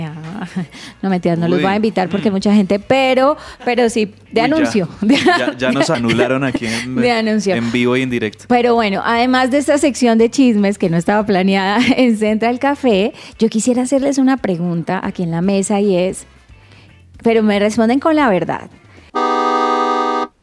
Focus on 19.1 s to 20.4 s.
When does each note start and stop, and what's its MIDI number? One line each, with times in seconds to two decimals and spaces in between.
19.15 20.23 59
19.15 20.23 63
19.15 20.23 67
19.15 20.23 68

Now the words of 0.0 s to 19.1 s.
ah, no mentiras, no los voy a invitar porque mucha gente, pero, pero sí, de Uy, ya. anuncio. Ya, ya nos anularon aquí en, De anuncio. en vivo y en directo. Pero bueno, además de esta sección de chismes que no estaba planeada en Central Café, yo quisiera hacerles una pregunta aquí en la mesa y es, pero me responden con la verdad.